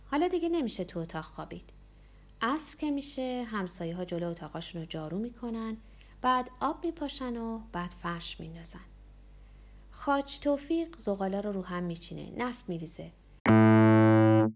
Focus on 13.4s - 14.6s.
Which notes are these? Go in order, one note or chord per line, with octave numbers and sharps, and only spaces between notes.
A2